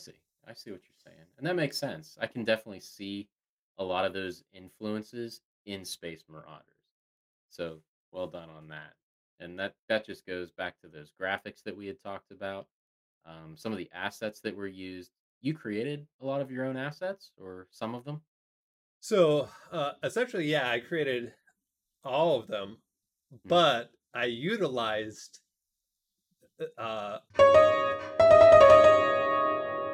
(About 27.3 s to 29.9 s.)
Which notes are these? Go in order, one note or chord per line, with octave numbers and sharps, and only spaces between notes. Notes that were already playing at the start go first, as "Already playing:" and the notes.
C#5
D#5
E5
D#5
E5
D#5
C#5
D#5
D#5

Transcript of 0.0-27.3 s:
see. I see what you're saying. And that makes sense. I can definitely see a lot of those influences in Space Marauders. So well done on that. And that that just goes back to those graphics that we had talked about. Um, some of the assets that were used. You created a lot of your own assets or some of them? So uh, essentially, yeah, I created all of them, Hmm. but I utilized uh,